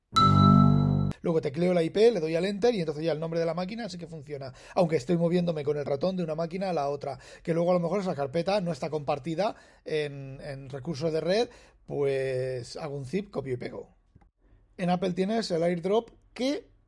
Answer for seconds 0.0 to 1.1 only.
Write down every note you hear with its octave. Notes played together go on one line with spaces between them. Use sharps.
G1 E6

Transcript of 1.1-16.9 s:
Luego tecleo la IP, le doy al enter y entonces ya el nombre de la máquina sí que funciona. Aunque estoy moviéndome con el ratón de una máquina a la otra. Que luego a lo mejor esa carpeta no está compartida en, en recursos de red, pues hago un zip, copio y pego. En Apple tienes el airdrop que